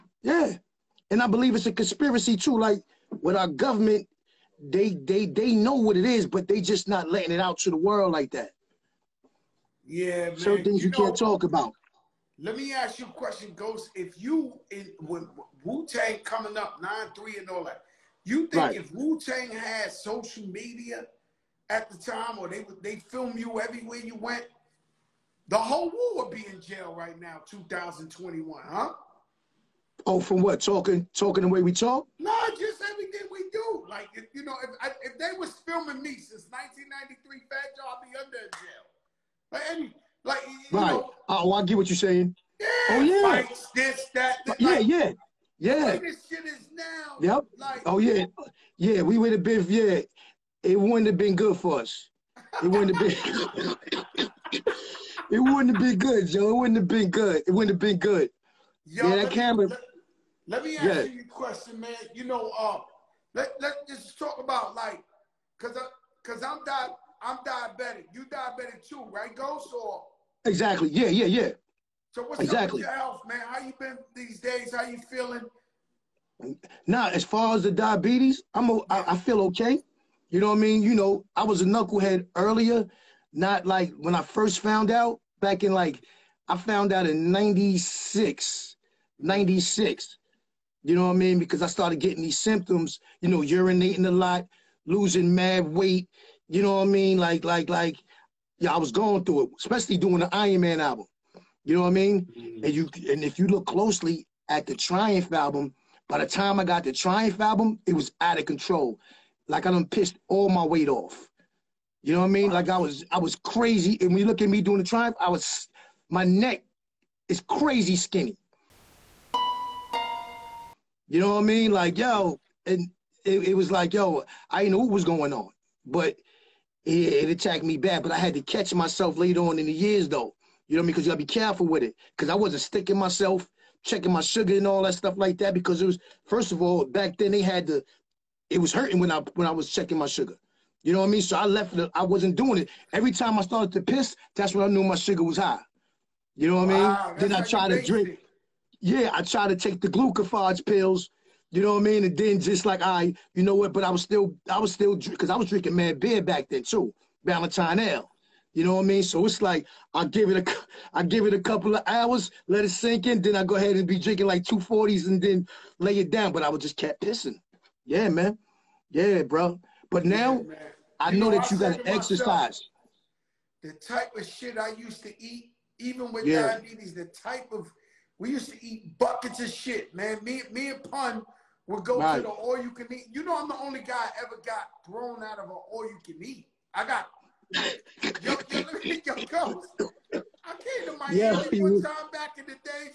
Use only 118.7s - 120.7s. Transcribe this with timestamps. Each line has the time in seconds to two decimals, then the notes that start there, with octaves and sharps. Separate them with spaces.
119.34 B5
119.93 F5 A#5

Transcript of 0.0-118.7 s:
Yeah. And I believe it's a conspiracy too. Like with our government, they they they know what it is, but they just not letting it out to the world like that. Yeah, man. Certain things you, know, can't talk about. Let me ask you a question, Ghost. If you in when Wu Tang coming up nine three and all that, you think Right. if Wu Tang had social media at the time, or they would they film you everywhere you went, the whole world would be in jail right now, 2021, huh? Oh, from what? Talking talking the way we talk? No, just everything we do. Like if, you know, if I, if they was filming me since 1993, Fat Joe, I'd be under jail. Like any, like Right. know, Oh, I get what you're saying. yeah, Oh, yeah. fights, this, that, that. Yeah, like, yeah. Yeah. This shit is now. Yep. Like, Oh yeah. Yeah, we would have been yeah. It wouldn't have been good for us. It wouldn't have been It wouldn't have been good, Joe. It wouldn't have been good. It wouldn't have been good. yo, Yeah, that camera- Let, let me ask Yeah. you a question, man. You know, uh, let let just talk about like, cause I, cause I'm di- I'm diabetic. You diabetic too, right, Ghost? Or Exactly. Yeah, yeah, yeah. so what's Exactly. up with your health, man? How you been these days? How you feeling? Now, as far as the diabetes, I'm o- I, I feel okay. You know what I mean? You know, I was a knucklehead earlier, not like when I first found out back in like I found out in 96, 96. You know what I mean? Because I started getting these symptoms, you know, urinating a lot, losing mad weight, you know what I mean? Like like like yeah, I was going through it, especially doing the Iron Man album. You know what I mean? Mm-hmm. And you and if you look closely at the Triumph album, by the time I got the Triumph album, it was out of control. Like I done pissed all my weight off. You know what I mean? Like I was I was crazy. And when you look at me doing the Triumph, I was my neck is crazy skinny.